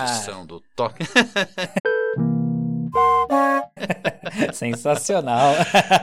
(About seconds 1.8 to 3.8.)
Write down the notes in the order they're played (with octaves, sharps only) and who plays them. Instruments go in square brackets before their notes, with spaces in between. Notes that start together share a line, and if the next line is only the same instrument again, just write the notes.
[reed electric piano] A4 B4 G6
C3 E3 A#3
[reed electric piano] C#2 A#4 F#5 [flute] C6
[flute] C#4 [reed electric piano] D5 F5 G#5